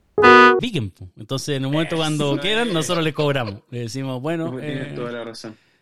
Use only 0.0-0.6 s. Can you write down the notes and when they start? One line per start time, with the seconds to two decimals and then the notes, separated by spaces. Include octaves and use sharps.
0.18 G#4
0.23 B3 F#4 A#4